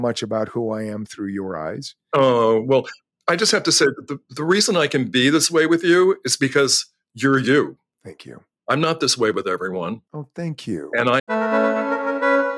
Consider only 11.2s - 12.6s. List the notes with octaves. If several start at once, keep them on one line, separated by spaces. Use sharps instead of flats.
A3 B4
A#4
C#4 B4
B4
C#4 A4
A#4
C#4
A#4
C#4 B4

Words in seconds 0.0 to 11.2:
much about who I am through your eyes. Oh, well, I just have to say that the, the reason I can be this way with you is because you're you. Thank you. I'm not this way with everyone. Oh, thank you. And I